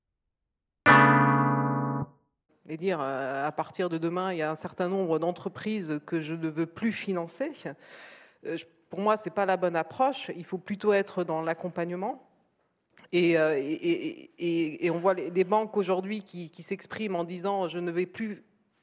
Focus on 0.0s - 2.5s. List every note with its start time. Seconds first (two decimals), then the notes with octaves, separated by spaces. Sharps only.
0.86 C#3 A3 B3 D4